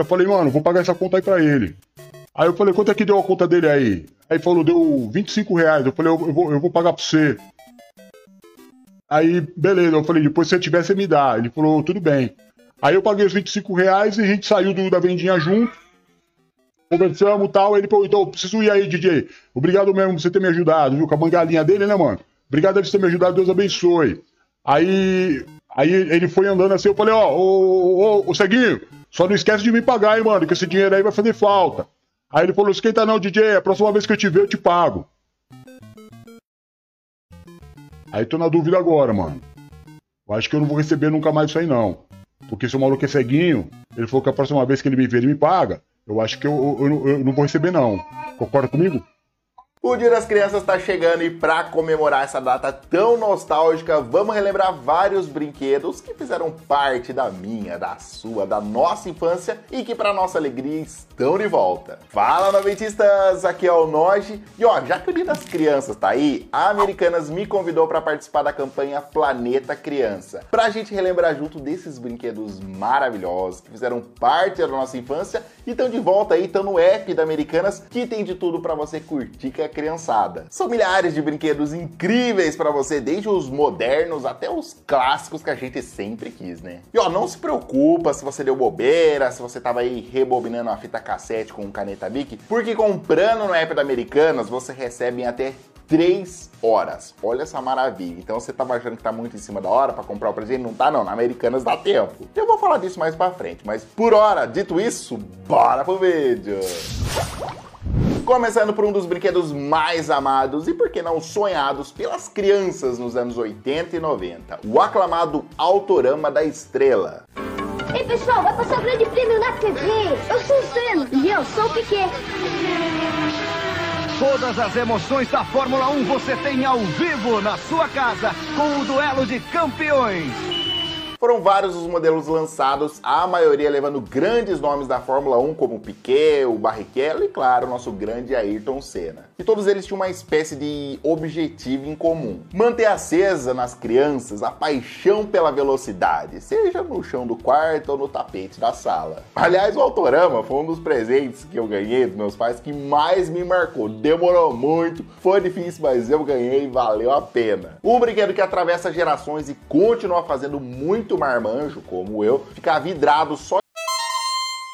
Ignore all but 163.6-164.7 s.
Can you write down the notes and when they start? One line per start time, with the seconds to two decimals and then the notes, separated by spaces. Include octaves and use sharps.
163.76 E5
163.87 C6
163.98 A#5
164.09 C6